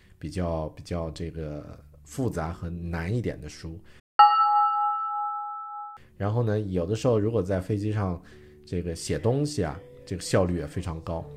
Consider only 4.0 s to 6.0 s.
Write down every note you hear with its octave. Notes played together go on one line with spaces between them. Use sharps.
G#5 E6